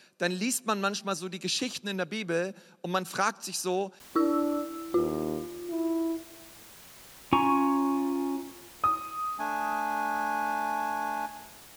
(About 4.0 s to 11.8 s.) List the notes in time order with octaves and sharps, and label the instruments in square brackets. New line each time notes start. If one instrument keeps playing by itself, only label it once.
[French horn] D4 [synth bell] E4 E6
[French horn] D#2 [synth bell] F4
[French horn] E4
[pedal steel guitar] C#4 F4 G#5 A#5 C#6
[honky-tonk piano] D#6
[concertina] A3 D4 G#5